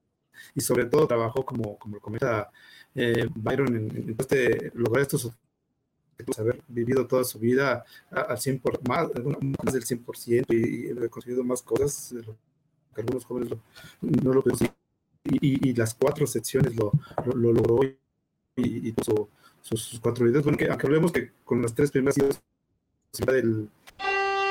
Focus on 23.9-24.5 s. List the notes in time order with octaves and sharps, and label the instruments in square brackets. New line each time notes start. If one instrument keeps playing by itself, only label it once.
[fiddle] G4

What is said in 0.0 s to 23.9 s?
y sobre todo trabajó como, como lo comenta eh, Byron en, este, lograr estos haber vivido toda su vida al 100 por, más, más del 100% y, y haber conseguido más cosas de lo que algunos jóvenes no lo consiguen y, y, las cuatro secciones lo, lo, logró y, y sus, cuatro videos. Bueno, que, aunque hablemos que con las tres primeras del,